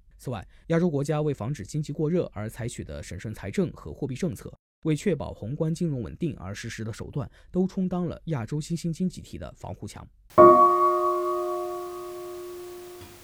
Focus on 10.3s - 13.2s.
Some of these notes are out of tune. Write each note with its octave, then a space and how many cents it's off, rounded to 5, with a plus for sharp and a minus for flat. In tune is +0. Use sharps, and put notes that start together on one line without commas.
F4 +30 D#5 -15 C#6 +20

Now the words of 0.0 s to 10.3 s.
此外，亚洲国家为防止经济过热而采取的审慎财政和货币政策，为确保宏观金融稳定而实施的手段，都充当了亚洲新兴经济体的防护墙。